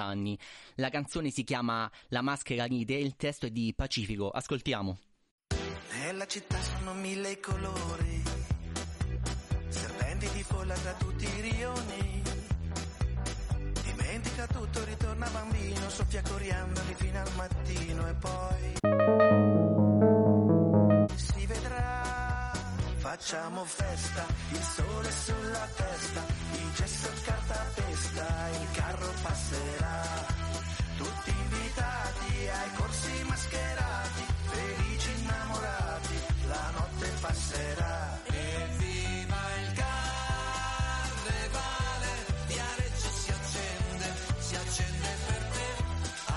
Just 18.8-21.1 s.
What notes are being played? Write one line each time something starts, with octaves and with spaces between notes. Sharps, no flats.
G#2 D#5
C#5
D#5
A3
D#5
G#2
E3
G#2
A3
G#2
E3
G#2
D#5